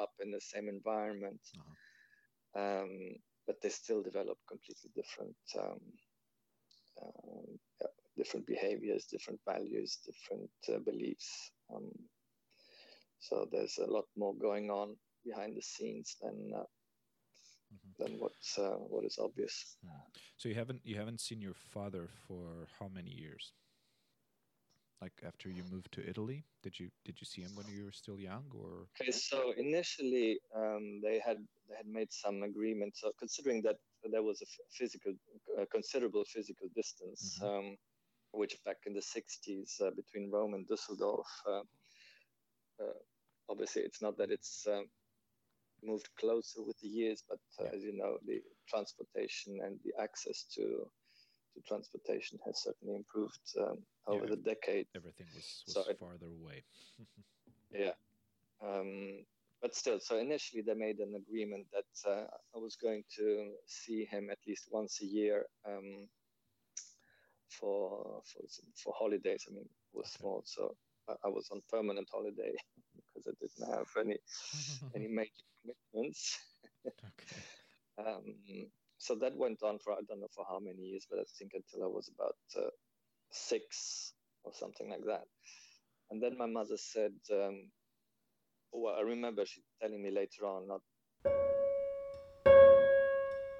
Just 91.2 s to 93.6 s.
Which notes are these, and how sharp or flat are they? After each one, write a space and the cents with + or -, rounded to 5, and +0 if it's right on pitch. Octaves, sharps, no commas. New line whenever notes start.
C#5 +0
C#5 -25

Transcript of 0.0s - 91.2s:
up in the same environment, Uh-huh. um, but they still develop completely different. Um, um, yeah, different behaviors, different values, different uh, beliefs. Um, so there's a lot more going on behind the scenes than uh, Mhm. than what's uh, what is obvious. So you haven't you haven't seen your father for how many years? Like after you moved to Italy, did you did you see him when you were still young, or Okay, so initially um, they had they had made some agreements. So considering that there was a physical, a considerable physical distance, Mhm. um, which back in the '60s uh, between Rome and Düsseldorf, uh, uh, obviously it's not that it's um, moved closer with the years, but uh, Yeah. as you know, the transportation and the access to to transportation has certainly improved um, over Yeah. the decade. everything was was So it- farther away? Yeah. Um, but still, so initially they made an agreement that uh, I was going to see him at least once a year um, for for for holidays. I mean, it was Okay. small, so I, I was on permanent holiday because I didn't have any any major commitments. okay. Um, so that went on for I don't know for how many years, but I think until I was about uh, six or something like that. And then my mother said, um, "Well, I remember she telling me later on, not